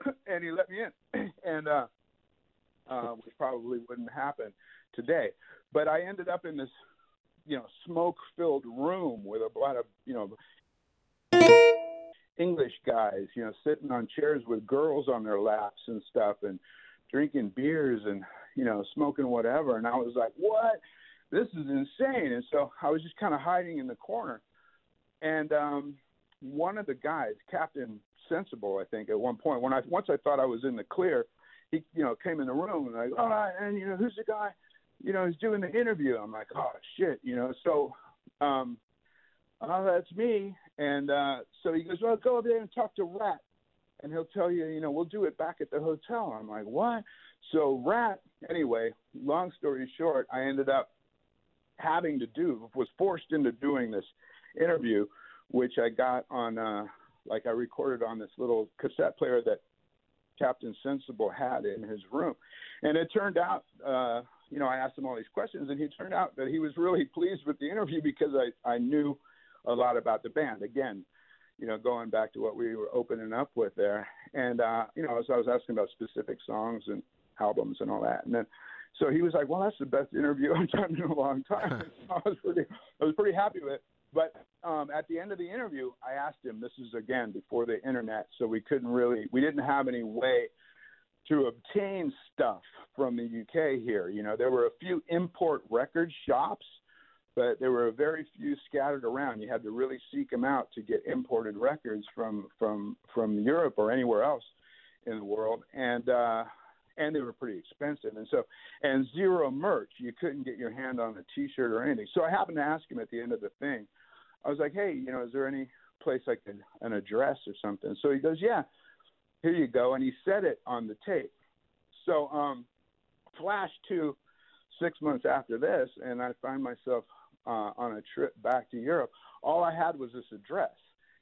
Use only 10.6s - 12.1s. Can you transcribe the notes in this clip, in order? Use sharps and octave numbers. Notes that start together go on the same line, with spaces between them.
F4
E4
A#4